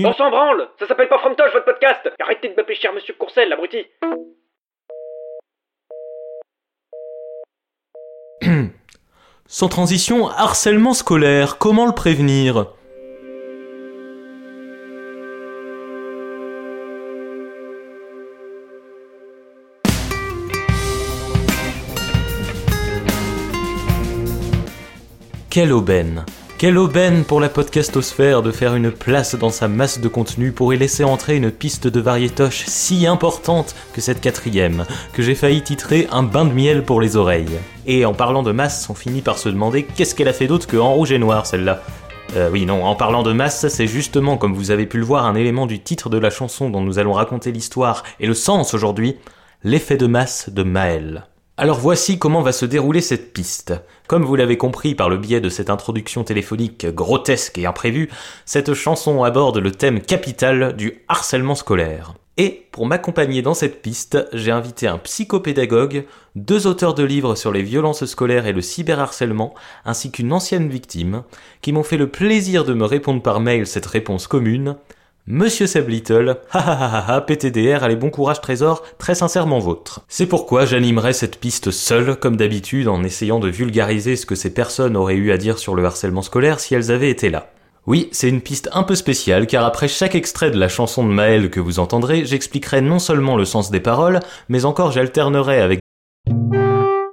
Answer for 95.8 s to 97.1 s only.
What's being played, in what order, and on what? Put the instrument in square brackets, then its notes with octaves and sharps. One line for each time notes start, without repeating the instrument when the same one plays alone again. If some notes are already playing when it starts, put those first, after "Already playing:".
[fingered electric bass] A2 C3 A#3
[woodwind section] G4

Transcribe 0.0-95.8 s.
On s'en branle. Ça s'appelle pas Fromtoche, votre podcast. Arrêtez de m'appeler cher monsieur Courcel, l'abruti. Sans transition, harcèlement scolaire, comment le prévenir? Quelle aubaine? Quelle aubaine pour la podcastosphère de faire une place dans sa masse de contenu pour y laisser entrer une piste de variétoche si importante que cette quatrième, que j'ai failli titrer Un bain de miel pour les oreilles. Et en parlant de masse, on finit par se demander qu'est-ce qu'elle a fait d'autre que en rouge et noir celle-là euh, oui, non, en parlant de masse, c'est justement, comme vous avez pu le voir, un élément du titre de la chanson dont nous allons raconter l'histoire et le sens aujourd'hui, l'effet de masse de Maël. Alors voici comment va se dérouler cette piste. Comme vous l'avez compris par le biais de cette introduction téléphonique grotesque et imprévue, cette chanson aborde le thème capital du harcèlement scolaire. Et pour m'accompagner dans cette piste, j'ai invité un psychopédagogue, deux auteurs de livres sur les violences scolaires et le cyberharcèlement, ainsi qu'une ancienne victime, qui m'ont fait le plaisir de me répondre par mail cette réponse commune. Monsieur Seb Little, ha ha ha PTDR, allez bon courage trésor, très sincèrement vôtre. C'est pourquoi j'animerai cette piste seule, comme d'habitude, en essayant de vulgariser ce que ces personnes auraient eu à dire sur le harcèlement scolaire si elles avaient été là. Oui, c'est une piste un peu spéciale car après chaque extrait de la chanson de Maël que vous entendrez, j'expliquerai non seulement le sens des paroles, mais encore j'alternerai avec